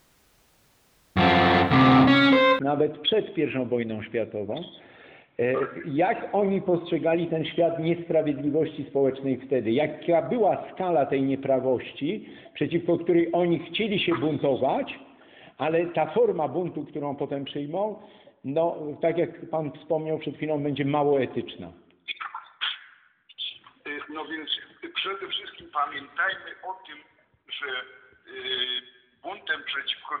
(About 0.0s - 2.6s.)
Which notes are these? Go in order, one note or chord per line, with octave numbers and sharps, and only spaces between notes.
F#2 F3
D2 C3
C#4
C5